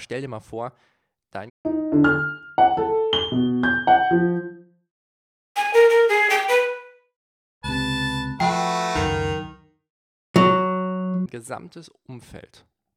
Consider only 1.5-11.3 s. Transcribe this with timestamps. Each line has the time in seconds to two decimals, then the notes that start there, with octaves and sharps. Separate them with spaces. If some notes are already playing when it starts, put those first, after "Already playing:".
1.65 D#4
1.92 D3
2.04 F6
2.58 F#5
2.77 A4
3.13 G7
3.32 B2
3.63 G6
3.87 F#5
4.11 F3
5.56 G#5
5.74 A#4
5.90 A#4
6.09 G#4
6.30 G5
6.48 B4
7.64 C#2 C3 B4 A5
8.40 F3 A3 F#4 B4 G5
8.95 C#2 F#2 D#3
10.36 F#3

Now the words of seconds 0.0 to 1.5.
stell dir mal vor, dein